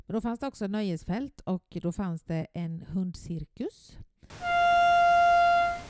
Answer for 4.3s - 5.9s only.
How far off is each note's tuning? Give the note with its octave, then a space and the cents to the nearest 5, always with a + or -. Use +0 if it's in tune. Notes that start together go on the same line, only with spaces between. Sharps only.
F5 -10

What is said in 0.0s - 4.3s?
Men då fanns det också nöjesfält och då fanns det en hundcirkus,